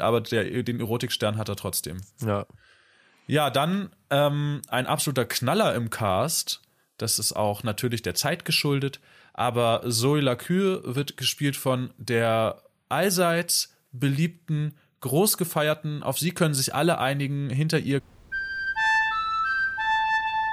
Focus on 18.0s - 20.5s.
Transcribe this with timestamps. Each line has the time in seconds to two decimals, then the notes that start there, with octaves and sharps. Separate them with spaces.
18.32 G6
18.76 A5
19.11 E6
19.44 G6
19.77 A5
20.23 A5